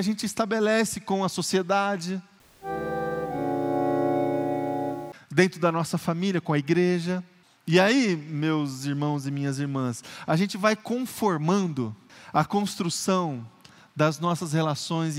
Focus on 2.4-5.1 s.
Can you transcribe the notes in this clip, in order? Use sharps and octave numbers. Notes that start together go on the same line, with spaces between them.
D2 E3 G4 G5
A#2 D3 C#4 F#5